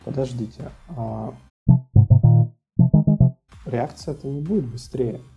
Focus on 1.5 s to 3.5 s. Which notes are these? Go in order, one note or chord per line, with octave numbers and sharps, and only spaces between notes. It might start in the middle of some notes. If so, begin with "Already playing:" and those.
C3 F3
G#2 C3
G#2 C3
A#2 D#3
C3 F3
D#3 G#3
D#3 G#3
C3 F3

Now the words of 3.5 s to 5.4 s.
реакция это не будет быстрее.